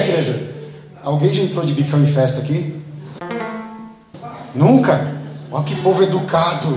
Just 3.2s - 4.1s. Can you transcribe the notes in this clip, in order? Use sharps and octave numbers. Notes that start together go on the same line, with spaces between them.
F3
A#3
A3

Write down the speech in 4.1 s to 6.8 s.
Nunca? Olha que povo educado.